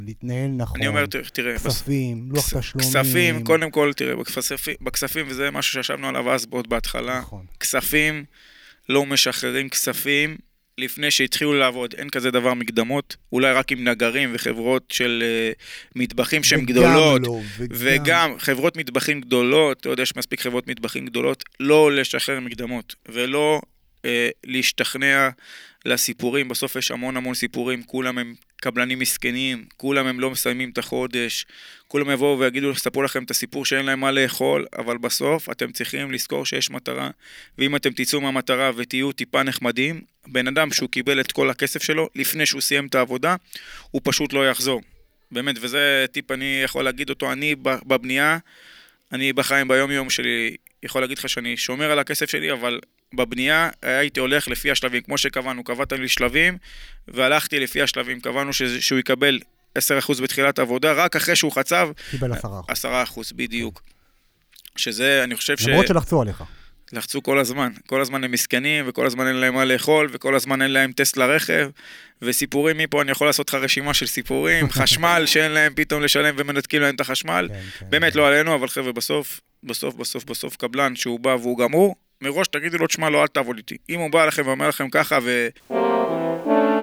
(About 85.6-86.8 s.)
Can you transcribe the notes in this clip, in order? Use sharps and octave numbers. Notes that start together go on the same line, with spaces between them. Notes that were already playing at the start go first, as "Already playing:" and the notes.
C3 F#3 A3 A#3 G4 C5
C3 E3
A3 C#4 D4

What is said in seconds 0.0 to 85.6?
להתנהל נכון, אני אומר, תראה, תראה, בס- כספים, לוח תשלומים. כספים, קודם כל, תראה, בכספים, בכספים, וזה משהו שישבנו עליו אז עוד בהתחלה, נכון. כספים, לא משחררים כספים לפני שהתחילו לעבוד, אין כזה דבר מקדמות, אולי רק עם נגרים וחברות של אה, מטבחים שהן וגם גדולות, לא, וגם חברות מטבחים גדולות, אתה יודע, יש מספיק חברות מטבחים גדולות, לא לשחרר מקדמות, ולא אה, להשתכנע לסיפורים, בסוף יש המון המון סיפורים, כולם הם קבלנים מסכנים, כולם הם לא מסיימים את החודש, כולם יבואו ויגידו, יספרו לכם את הסיפור שאין להם מה לאכול, אבל בסוף אתם צריכים לזכור שיש מטרה, ואם אתם תצאו מהמטרה ותהיו טיפה נחמדים, בן אדם שהוא קיבל את כל הכסף שלו, לפני שהוא סיים את העבודה, הוא פשוט לא יחזור. באמת, וזה טיפ אני יכול להגיד אותו, אני בבנייה, אני בחיים ביום יום שלי, יכול להגיד לך שאני שומר על הכסף שלי, אבל בבנייה הייתי הולך לפי השלבים, כמו שקבענו, קבעת לי שלבים, והלכתי לפי השלבים, קבענו שזה, שהוא יקבל 10% בתחילת העבודה, רק אחרי שהוא חצב, קיבל עשרה אחוז. 10% בדיוק. שזה, אני חושב ש... למרות שלחצו עליך. לחצו כל הזמן, כל הזמן הם מסכנים, וכל הזמן אין להם מה לאכול, וכל הזמן אין להם טסט לרכב, וסיפורים מפה, אני יכול לעשות לך רשימה של סיפורים, חשמל שאין להם פתאום לשלם ומנתקים להם את החשמל, כן, כן. באמת לא עלינו, אבל חבר'ה, בסוף, בסוף, בסוף, בסוף קבלן שהוא בא והוא גמור, מראש תגידו לו, תשמע, לא, אל תעבוד איתי. אם הוא בא לכם ואומר לכם ככה,